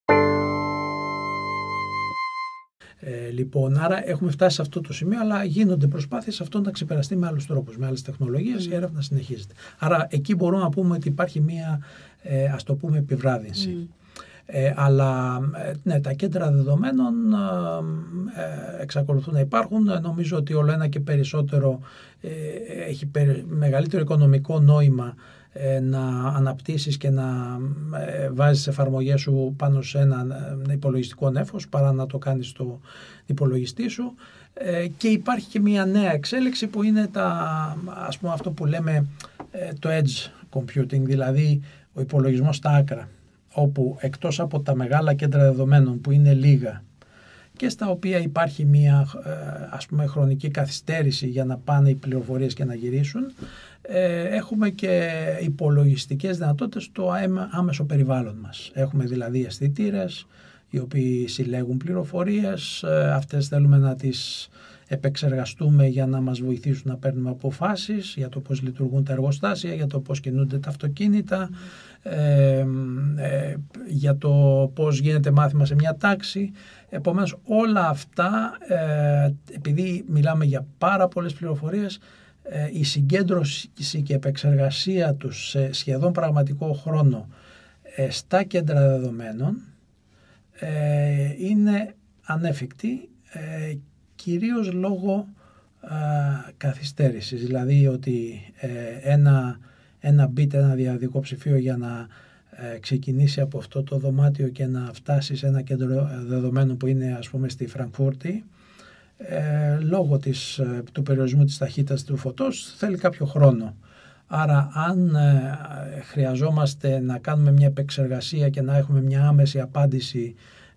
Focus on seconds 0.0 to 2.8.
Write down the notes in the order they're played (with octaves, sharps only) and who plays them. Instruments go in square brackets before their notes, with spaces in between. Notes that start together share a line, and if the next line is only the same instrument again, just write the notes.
[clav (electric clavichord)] G1 D4 [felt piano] A4 [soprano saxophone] C6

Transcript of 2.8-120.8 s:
Ε, λοιπόν, άρα έχουμε φτάσει σε αυτό το σημείο, αλλά γίνονται προσπάθειες αυτό να ξεπεραστεί με άλλους τρόπους, με άλλες τεχνολογίες, mm. η έρευνα συνεχίζεται. Άρα εκεί μπορούμε να πούμε ότι υπάρχει μία, ε, ας το πούμε, επιβράδυνση. Mm. Ε, αλλά ε, ναι, τα κέντρα δεδομένων ε, εξακολουθούν να υπάρχουν. Νομίζω ότι όλο ένα και περισσότερο έχει μεγαλύτερο οικονομικό νόημα να αναπτύσσεις και να βάζεις εφαρμογές σου πάνω σε ένα υπολογιστικό νέφος παρά να το κάνεις στο υπολογιστή σου και υπάρχει και μια νέα εξέλιξη που είναι τα, ας πούμε αυτό που λέμε το edge computing δηλαδή ο υπολογισμός στα άκρα όπου εκτός από τα μεγάλα κέντρα δεδομένων που είναι λίγα και στα οποία υπάρχει μια ε, ας πούμε χρονική καθυστέρηση για να πάνε οι πληροφορίες και να γυρίσουν ε, έχουμε και υπολογιστικές δυνατότητες στο άμεσο περιβάλλον μας. Έχουμε δηλαδή αισθητήρες οι οποίοι συλλέγουν πληροφορίες, ε, αυτές θέλουμε να τις επεξεργαστούμε για να μας βοηθήσουν να παίρνουμε αποφάσεις για το πώς λειτουργούν τα εργοστάσια, για το πώς κινούνται τα αυτοκίνητα, ε, ε, για το πώς γίνεται μάθημα σε μια τάξη. Επομένως όλα αυτά, ε, επειδή μιλάμε για πάρα πολλές πληροφορίες, ε, η συγκέντρωση και επεξεργασία τους σε σχεδόν πραγματικό χρόνο στα κέντρα δεδομένων είναι ανέφικτη κυρίως λόγω καθυστέρησης. Δηλαδή ότι ένα ένα bit, ένα διαδικό ψηφίο για να ε, ξεκινήσει από αυτό το δωμάτιο και να φτάσει σε ένα κέντρο δεδομένων που είναι ας πούμε στη Φραγκφούρτη ε, λόγω της, ε, του περιορισμού της ταχύτητας του φωτός θέλει κάποιο χρόνο. Άρα αν ε, χρειαζόμαστε να κάνουμε μια επεξεργασία και να έχουμε μια άμεση απάντηση